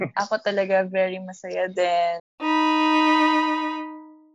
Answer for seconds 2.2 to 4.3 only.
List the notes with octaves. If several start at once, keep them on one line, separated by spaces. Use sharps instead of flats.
D#4 B5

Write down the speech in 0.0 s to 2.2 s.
ako talaga very masaya din.